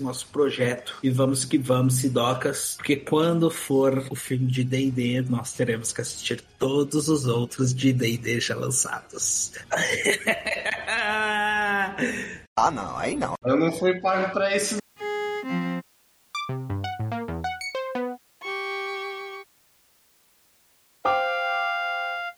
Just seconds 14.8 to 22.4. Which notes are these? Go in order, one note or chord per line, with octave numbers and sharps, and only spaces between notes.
G#4
F3 C4
D6
C3
G2
F#5
A2
A#3
E2
F#5
C#7
C5
B3
G4 C#6
C5 F5 G5 D6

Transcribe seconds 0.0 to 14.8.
nosso projeto. E vamos que vamos, Sidocas. Porque quando for o fim de D&D, nós teremos que assistir todos os outros de D&D já lançados. Ah, não, aí não. Eu não fui pago pra isso,